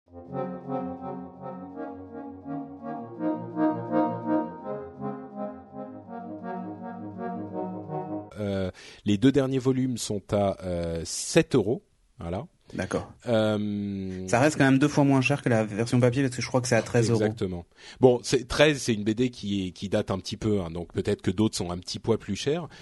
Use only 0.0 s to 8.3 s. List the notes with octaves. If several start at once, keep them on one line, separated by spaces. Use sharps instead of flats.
F2
C#3 F#3 C4
F2
C#3 F#3 C4
F2
C#3 F#3 C4
F2
C#3 F#3 C4
F#2
D#3 A#3 C#4
F#2
D#3 A#3 C#4
F#2
D#3 A#3 C#4
F#2
D#3 A#3 C#4
A#2
F3 A#3 D#4
A#2
F3 A#3 D#4
A#2
F3 A#3 D#4
A#2
F3 A#3 D#4
F2
C#3 G#3 C4
F2
C#3 G#3 C4
F2
C#3 G#3 C4
F2
C#3 G#3 C4
G#2
F#3 A#3
G#2
F#3 A#3
G#2
F#3 A#3
G#2
F#3 A#3
G#2
D#3 F#3
G#2
D#3 F#3
G#2